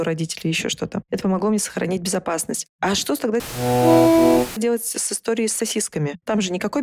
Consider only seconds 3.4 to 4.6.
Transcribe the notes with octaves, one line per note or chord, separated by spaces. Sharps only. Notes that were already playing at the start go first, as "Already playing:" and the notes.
B2
E4
B2